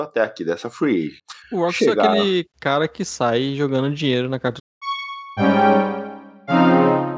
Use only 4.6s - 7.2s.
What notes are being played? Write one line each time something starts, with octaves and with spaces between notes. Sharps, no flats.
C#6
G#2 G3 C#4 G5
C#3 F3 C4 D#4 F5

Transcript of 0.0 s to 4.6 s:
até aqui dessa free agent. O Rockets Chegar... é aquele cara que sai jogando dinheiro na carta